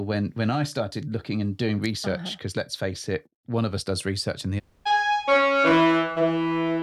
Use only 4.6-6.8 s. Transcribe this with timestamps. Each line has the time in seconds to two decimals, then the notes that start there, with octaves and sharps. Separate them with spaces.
4.85 G#5
5.28 C#4
5.65 E3
6.16 E3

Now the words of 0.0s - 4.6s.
when when I started looking and doing research, because uh-huh. let's face it, one of us does research and the